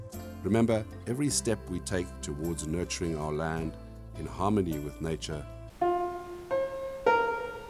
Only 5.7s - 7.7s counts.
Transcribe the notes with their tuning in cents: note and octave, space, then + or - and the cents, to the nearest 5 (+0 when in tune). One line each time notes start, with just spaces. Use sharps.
F4 +20
C5 +45
A#4 -10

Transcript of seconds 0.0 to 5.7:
Remember, every step we take towards nurturing our land in harmony with nature